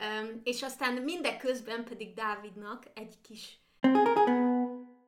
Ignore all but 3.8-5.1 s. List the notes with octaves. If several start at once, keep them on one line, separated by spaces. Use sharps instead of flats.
C4
G#4
A#4
G#4
B3